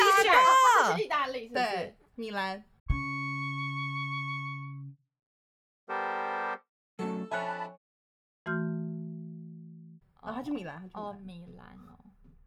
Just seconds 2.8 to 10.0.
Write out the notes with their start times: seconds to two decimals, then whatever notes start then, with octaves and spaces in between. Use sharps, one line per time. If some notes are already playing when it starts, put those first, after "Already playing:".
2.90 C#3 C#6
5.89 G3 B3 G4 A4 A#4 C5
6.99 F#3 A3 C#4 A4 A5
7.32 F2 D4 C#5 E5 G#5 A5 B5 F#6
8.46 E3 A3 F#4 C6 F6 G6